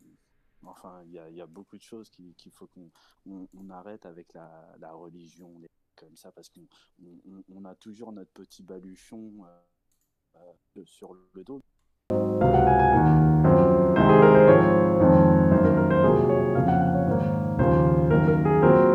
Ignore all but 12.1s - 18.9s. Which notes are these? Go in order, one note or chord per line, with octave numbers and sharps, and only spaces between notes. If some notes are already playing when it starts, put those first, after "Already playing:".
Already playing: G#2 F#3 C4 D#5
C#2 C3 F#3 F5
F#5
G#5
G#5
D#2 D#3 A#3 F#5
F#2 F3 C4
C2 C3 D#3 G#3 C4 C5
G#4
A#4
C5
G#2 F3 C4 C#5
F2 D#3 G#3 C4
F#2 D#3 A#3 C5
A#4
A#4
C5
C2 A#2 F#3 G#4
C#5
F2 C#3 F3 A#3 F5
F#5
F#5
C#5
G#2 D#3 A#3
D#2 C#3 F3 A#3 C5
F#2 D#3 A#3 A#4
A#4
G#4
A#2 F#3 C4 A#4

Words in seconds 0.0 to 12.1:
Enfin, il y a, beaucoup de choses qui- qu'il faut qu'on on, arrête avec la, la religion, les- comme ça, parce qu'on on, on- on a toujours notre petit baluchon euh, sur le dos.